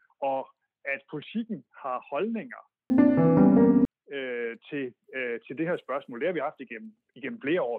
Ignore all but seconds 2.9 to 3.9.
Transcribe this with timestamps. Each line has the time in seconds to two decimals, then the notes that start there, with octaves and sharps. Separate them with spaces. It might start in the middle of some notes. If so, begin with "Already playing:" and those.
Already playing: A#3 C4
2.98 D4
3.17 E3
3.37 G3 B3 C#4
3.56 A#3